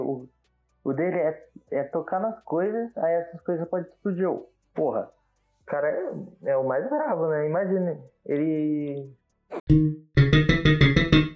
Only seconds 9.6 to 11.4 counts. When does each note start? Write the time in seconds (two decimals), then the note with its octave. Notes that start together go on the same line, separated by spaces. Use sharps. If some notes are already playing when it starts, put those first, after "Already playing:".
9.70 D#3
10.17 C#3
10.33 D#3
10.49 E3
10.65 D#3
10.81 C#3
10.96 E3
11.12 D#3